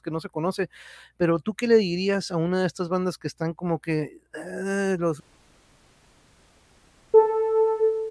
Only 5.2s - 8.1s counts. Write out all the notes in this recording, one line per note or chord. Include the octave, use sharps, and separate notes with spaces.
A4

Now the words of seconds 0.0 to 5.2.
que no se conoce. Pero tú qué le dirías a una de estas bandas que están como que, ah,